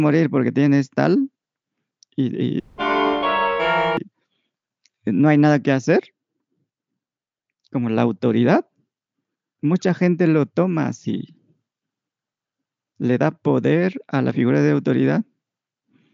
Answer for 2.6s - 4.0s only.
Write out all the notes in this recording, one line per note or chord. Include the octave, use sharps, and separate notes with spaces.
D3 G3 A3 F4 F#4 C6
A#4 C#5 E5
E3 F3 E4 A#4